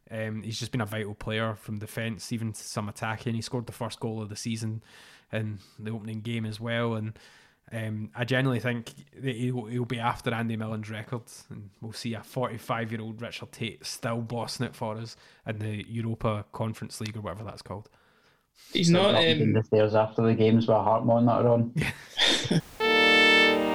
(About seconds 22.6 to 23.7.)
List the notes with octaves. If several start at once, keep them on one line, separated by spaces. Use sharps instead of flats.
A#2 G3 A#3 D#4 A4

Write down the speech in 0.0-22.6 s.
Um, he's just been a vital player from defence, even to some attacking. He scored the first goal of the season in the opening game as well, and um, I generally think that he'll, he'll be after Andy Millen's records, and we'll see a 45 year old Richard Tait still bossing it for us in the Europa Conference League or whatever that's called. He's not. Up in Um, the stairs after the games with a heart monitor on.